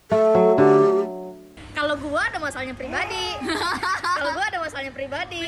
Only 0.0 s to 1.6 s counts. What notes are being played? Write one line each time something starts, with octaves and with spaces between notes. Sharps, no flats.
A3 A4
F#3
D3 G4